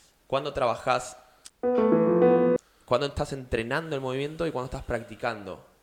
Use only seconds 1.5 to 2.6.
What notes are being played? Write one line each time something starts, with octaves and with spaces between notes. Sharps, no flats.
B3
A3
E3
F3
B3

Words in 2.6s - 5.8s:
cuando estás entrenando el movimiento y cuando estás practicando.